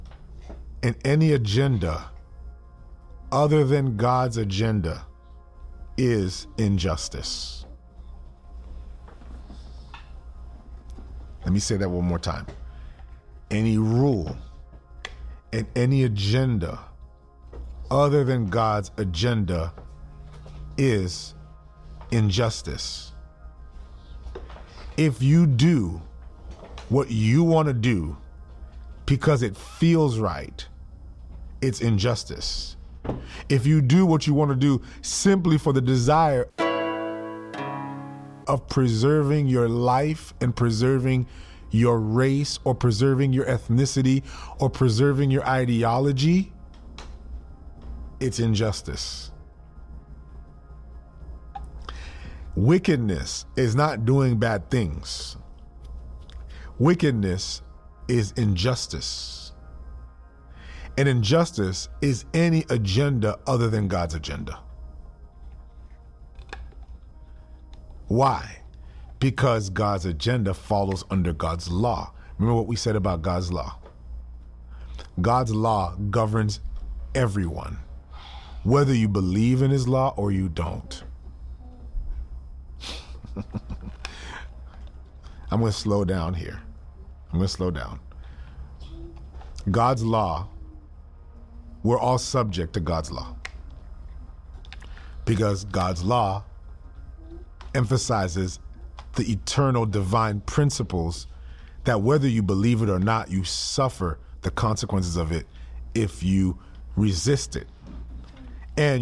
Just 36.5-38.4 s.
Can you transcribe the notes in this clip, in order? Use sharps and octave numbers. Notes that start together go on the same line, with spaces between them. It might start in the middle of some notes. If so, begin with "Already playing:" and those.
A2 E4 B4 C#5
G#2 C#3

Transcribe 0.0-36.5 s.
and any agenda other than God's agenda is injustice. Let me say that one more time. Any rule and any agenda other than God's agenda is injustice. If you do what you want to do because it feels right, it's injustice. If you do what you want to do simply for the desire